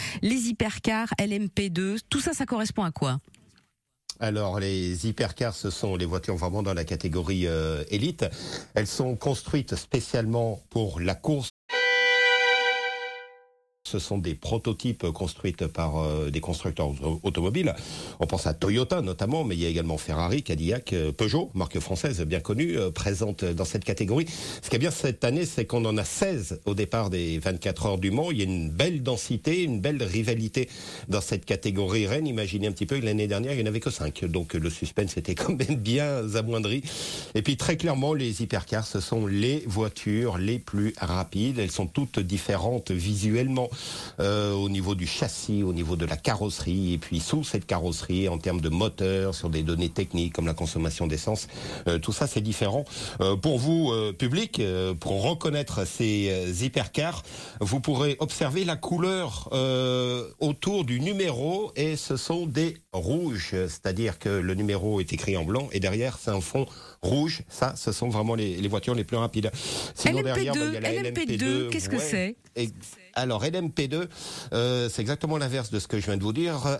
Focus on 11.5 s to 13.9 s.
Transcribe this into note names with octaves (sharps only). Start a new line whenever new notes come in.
B4 G5